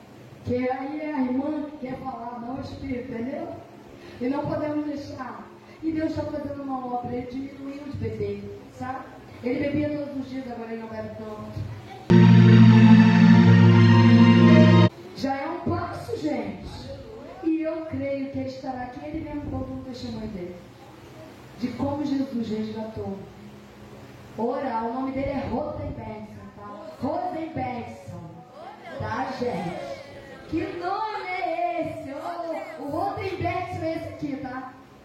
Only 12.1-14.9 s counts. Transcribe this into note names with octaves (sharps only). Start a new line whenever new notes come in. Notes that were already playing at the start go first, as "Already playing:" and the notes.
Already playing: A#2 F3 A3 A#5
A#5
A5
A#5
A2 F3 A#3 A#5
C6
A#5
D#5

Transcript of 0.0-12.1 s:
Que aí é a irmã que quer falar, não o Espírito, entendeu? E não podemos deixar. E Deus está fazendo uma obra, ele diminuiu de beber, sabe? Ele bebia todos os dias, agora ele não bebe tanto.